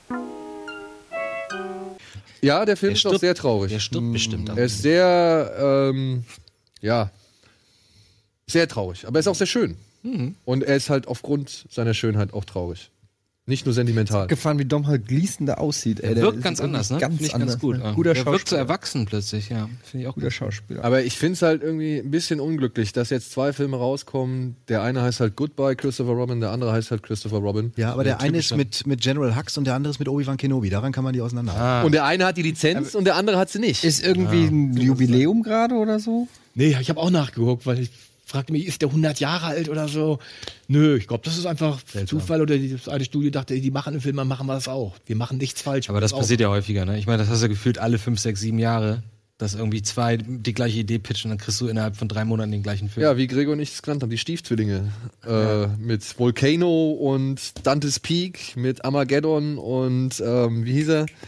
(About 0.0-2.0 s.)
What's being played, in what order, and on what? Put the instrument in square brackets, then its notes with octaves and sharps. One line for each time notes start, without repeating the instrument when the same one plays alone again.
[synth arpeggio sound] B3 F4 [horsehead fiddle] D#4 G#4
[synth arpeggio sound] F6
[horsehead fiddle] C#5 E5
[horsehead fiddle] G3 F#4 [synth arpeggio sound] D#6 F#6 G6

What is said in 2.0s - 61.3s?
Ja, der Film Der ist auch stirbt- sehr traurig. Der stirbt bestimmt. am Er ist sehr, ähm, ja, sehr traurig. Aber er ist auch sehr schön. Mhm. Und er ist halt aufgrund seiner Schönheit auch traurig. Nicht nur sentimental. Gefahren, wie Dom halt da aussieht. Er der wirkt ganz anders, ne? Ganz ich anders. ganz gut. ne? ja. Guter der wirkt so erwachsen plötzlich, ja. Finde ich auch Guter gut. Schauspieler. Aber ich finde es halt irgendwie ein bisschen unglücklich, dass jetzt zwei Filme rauskommen. Der eine heißt halt Goodbye Christopher Robin, der andere heißt halt Christopher Robin. Ja, aber der, eine ist mit, mit General Hux und der andere ist mit Obi-Wan Kenobi. Daran kann man die auseinander. Ah, Und der eine hat die Lizenz und der andere hat sie nicht. Ist irgendwie ein Jubiläum gerade oder so? Nee, ich habe auch nachgeguckt, weil ich fragte mich, ist der 100 Jahre alt oder so? Nö, ich glaube, das ist einfach Zufall oder die, eine Studio dachte, die machen einen Film, dann machen wir das auch. Wir machen nichts falsch. aber das auch. passiert ja häufiger, ne? Ich meine, das hast du gefühlt alle fünf, sechs, sieben Jahre, dass irgendwie zwei die gleiche Idee pitchen, dann kriegst du innerhalb von drei Monaten den gleichen Film. Ja, wie Gregor und ich es genannt haben, die Stiefzwillinge. Äh, mit Volcano und Dante's Peak, mit Armageddon und ähm, wie hieß er?